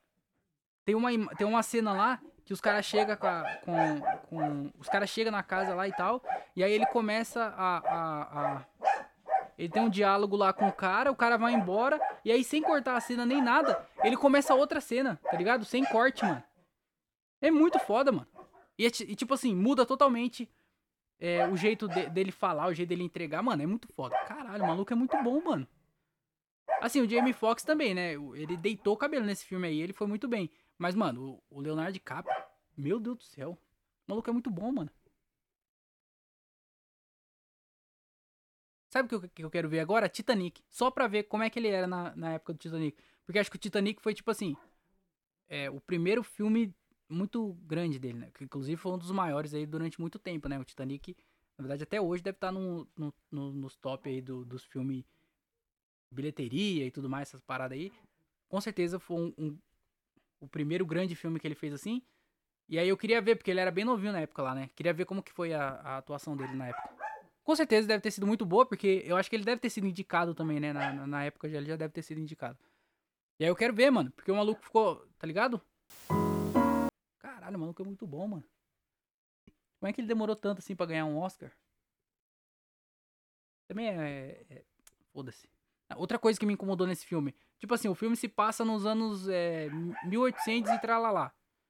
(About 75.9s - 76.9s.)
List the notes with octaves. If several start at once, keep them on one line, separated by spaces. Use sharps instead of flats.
F#2 E3 G#3 B5
D#2 D#3 A#3 C#4 B5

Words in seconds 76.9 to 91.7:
Caralho, o maluco é muito bom, mano. Como é que ele demorou tanto assim para ganhar um Oscar? Também é. é, é Foda-se. Outra coisa que me incomodou nesse filme. Tipo assim, o filme se passa nos anos é, 1800 e tralalá.